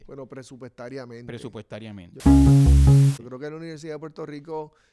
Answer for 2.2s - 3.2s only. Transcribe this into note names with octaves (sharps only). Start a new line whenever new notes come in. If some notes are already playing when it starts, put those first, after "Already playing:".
C#2 C#4
C#3
C#2
C#3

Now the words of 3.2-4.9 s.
Yo creo que la Universidad de Puerto Rico...